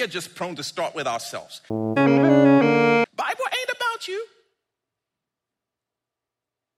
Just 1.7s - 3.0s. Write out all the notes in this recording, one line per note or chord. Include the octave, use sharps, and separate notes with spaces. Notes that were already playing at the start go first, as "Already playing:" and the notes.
Already playing: A2
C#3 C#4
A#3
C#4
E4
D4
C#4
D3 A#3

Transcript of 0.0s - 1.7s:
are just prone to start with ourselves.